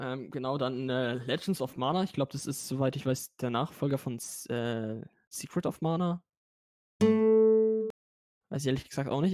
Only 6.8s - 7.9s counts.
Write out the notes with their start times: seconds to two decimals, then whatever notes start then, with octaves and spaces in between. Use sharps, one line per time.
7.01 A3